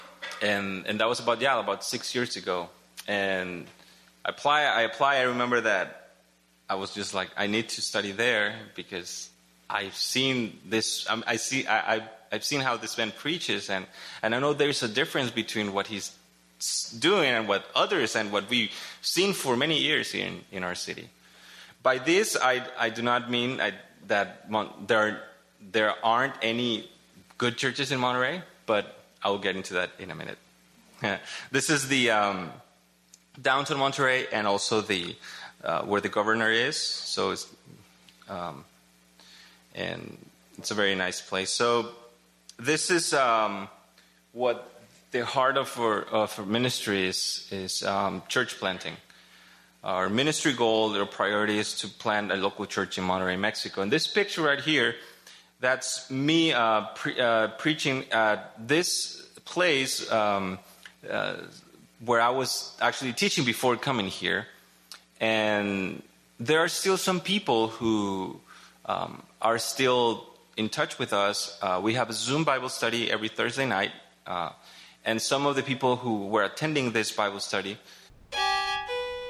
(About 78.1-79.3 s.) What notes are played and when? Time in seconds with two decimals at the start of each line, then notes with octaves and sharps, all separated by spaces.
78.32 G4 G#5
78.87 B4